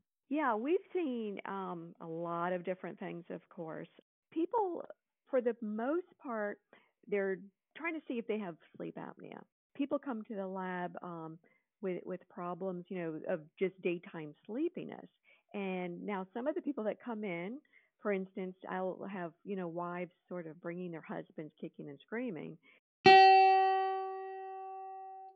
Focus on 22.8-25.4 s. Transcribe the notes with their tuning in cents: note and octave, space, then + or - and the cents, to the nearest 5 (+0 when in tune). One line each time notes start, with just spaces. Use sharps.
G4 -40